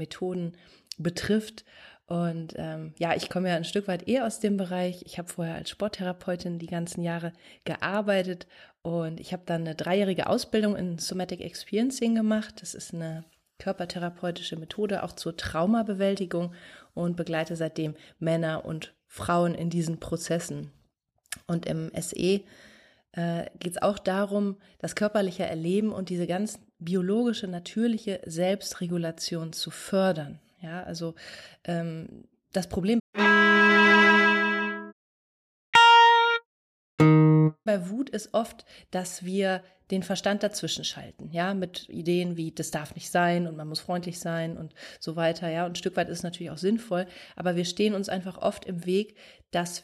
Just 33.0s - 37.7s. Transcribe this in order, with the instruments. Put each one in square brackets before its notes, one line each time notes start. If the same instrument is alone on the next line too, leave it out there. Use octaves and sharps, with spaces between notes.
[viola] G#3 E4
[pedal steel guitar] A#4
[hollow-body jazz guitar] D#3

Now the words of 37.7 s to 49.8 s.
bei Wut ist oft, dass wir den Verstand dazwischen schalten, ja, mit Ideen wie, das darf nicht sein und man muss freundlich sein und so weiter, ja. Und ein Stück weit ist es natürlich auch sinnvoll, aber wir stehen uns einfach oft im Weg, dass